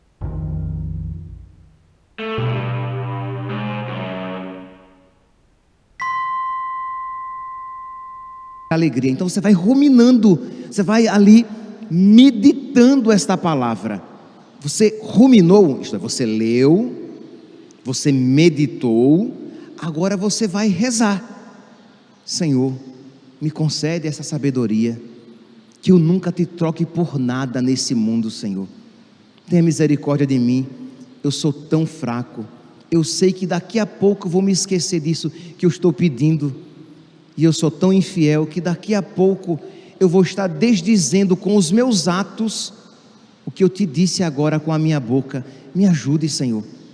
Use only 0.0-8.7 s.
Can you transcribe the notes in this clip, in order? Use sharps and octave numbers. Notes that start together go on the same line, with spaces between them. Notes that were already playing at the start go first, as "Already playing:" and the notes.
A#1 F2 C3 D#3
A3
G2 B2
G#2
F#2
C6 B6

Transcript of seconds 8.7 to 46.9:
alegria. Então você vai ruminando, você vai ali meditando esta palavra. Você ruminou, isto é, você leu, você meditou, agora você vai rezar. Senhor, me concede essa sabedoria que eu nunca te troque por nada nesse mundo, Senhor. Tenha misericórdia de mim, eu sou tão fraco. Eu sei que daqui a pouco vou me esquecer disso que eu estou pedindo, e eu sou tão infiel que daqui a pouco eu vou estar desdizendo com os meus atos o que eu te disse agora com a minha boca. Me ajude, Senhor.